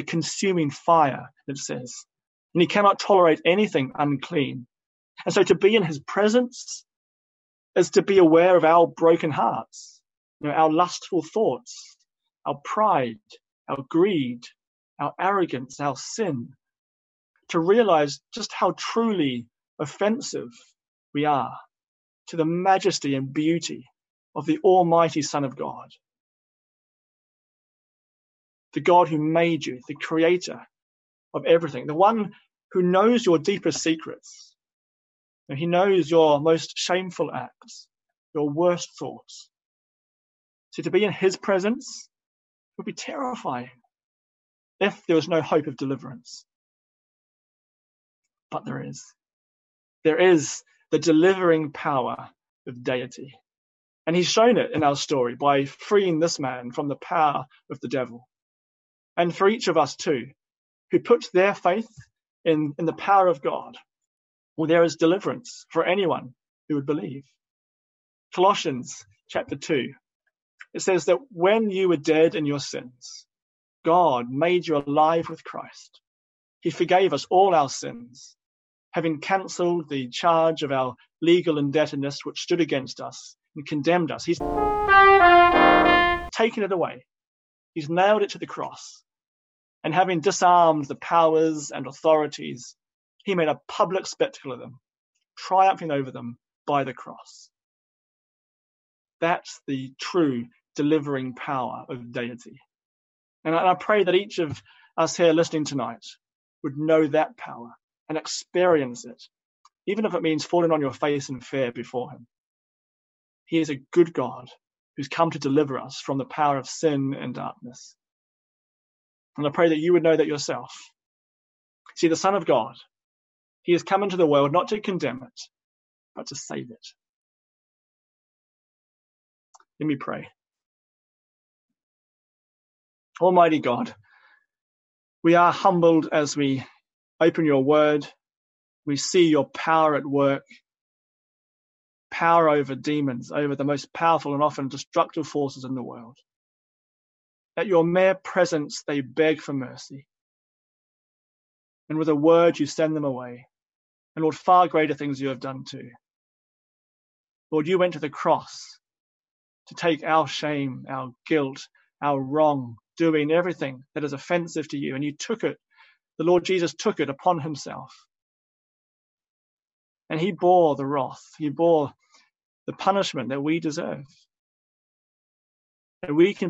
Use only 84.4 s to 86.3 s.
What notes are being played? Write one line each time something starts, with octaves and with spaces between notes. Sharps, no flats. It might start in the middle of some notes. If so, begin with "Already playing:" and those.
Already playing: F2 D3 F3
G#4
G4
F4
F2 D#3 G3 C4 F4
F4